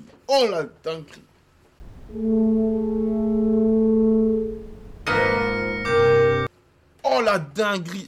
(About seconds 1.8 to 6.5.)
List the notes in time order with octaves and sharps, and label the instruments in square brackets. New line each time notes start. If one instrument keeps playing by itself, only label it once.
[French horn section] A3 G#4
[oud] G#2 F3 [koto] A#3 B4 D#5 [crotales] F6 A#6 C#7
[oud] G2 C3 [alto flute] A#4 [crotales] D6 G6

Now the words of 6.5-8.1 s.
Oh la dinguerie.